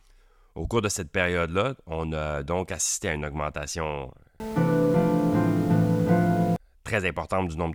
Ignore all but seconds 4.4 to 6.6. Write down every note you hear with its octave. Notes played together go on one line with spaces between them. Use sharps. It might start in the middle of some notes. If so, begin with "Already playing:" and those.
Already playing: A3
C3 E3 B3 D4
F3 A3 D4 F4
A2 G#3 C4 F4
A2 E3 A3
A2 F3 B3 F4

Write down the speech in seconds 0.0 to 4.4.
Au cours de cette période-là, on a donc assisté à une augmentation